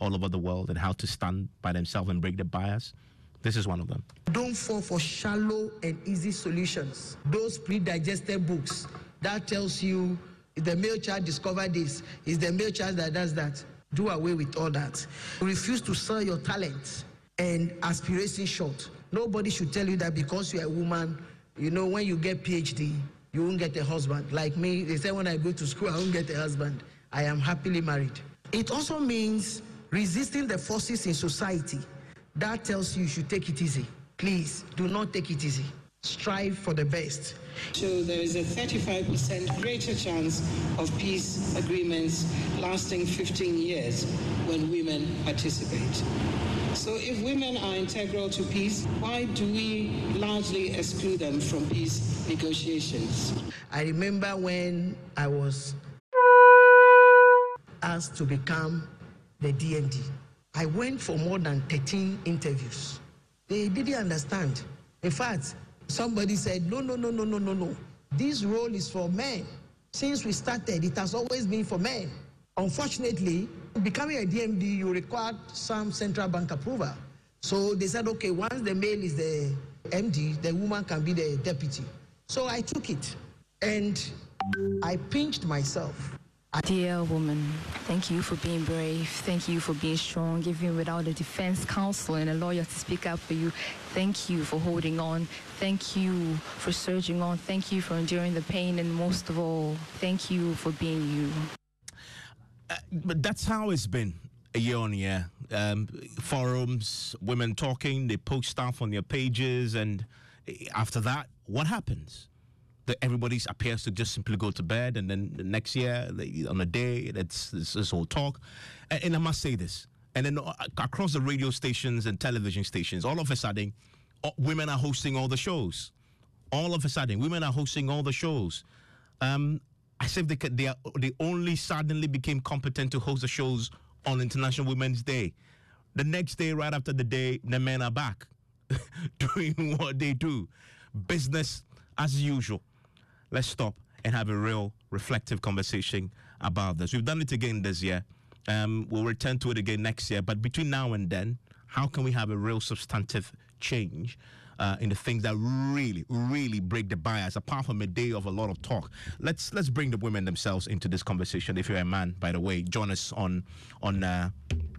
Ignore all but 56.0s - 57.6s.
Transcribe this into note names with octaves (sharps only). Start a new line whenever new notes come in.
B4